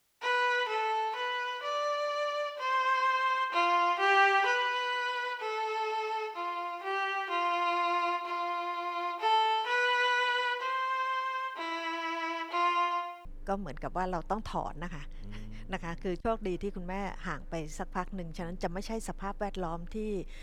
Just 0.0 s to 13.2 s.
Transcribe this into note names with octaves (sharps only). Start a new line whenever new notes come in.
B4
A4
B4
D5
C5
F4
G4
B4
A4
F4
G4
F4
F4
A4
B4
C5
E4
F4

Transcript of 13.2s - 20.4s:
ก็เหมือนกับว่าเราต้องถอนนะคะอืมนะคะ คือโชคดีที่คุณแม่ห่างไปสักพักหนึ่งฉะนั้นจะไม่ใช่สภาพแวดล้อมที่